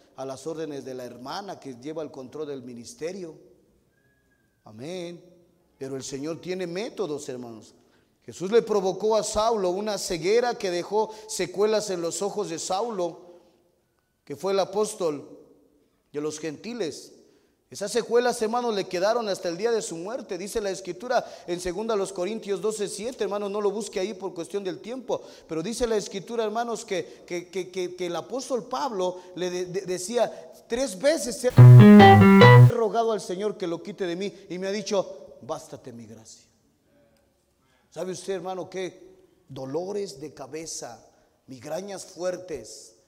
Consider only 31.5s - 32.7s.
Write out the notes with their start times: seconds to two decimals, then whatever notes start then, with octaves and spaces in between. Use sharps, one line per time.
31.58 B2
31.80 G#3
31.99 G#2 G4
32.21 G3
32.41 B2 B4